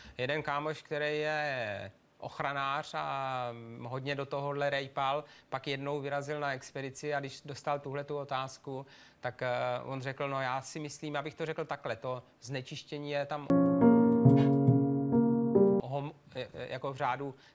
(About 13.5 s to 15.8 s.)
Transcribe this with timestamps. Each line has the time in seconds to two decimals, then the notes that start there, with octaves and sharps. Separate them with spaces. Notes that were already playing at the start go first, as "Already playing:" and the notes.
Already playing: F3 C#4
13.81 A#3
14.25 C#3
14.68 C#3
15.12 A#3
15.55 G3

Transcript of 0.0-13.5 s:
jeden kámoš, který je ochranář a hodně do tohohle rejpal, pak jednou vyrazil na expedici a když dostal tuhle tu otázku, tak uh, on řekl, no já si myslím, abych to řekl takhle, to znečištění je tam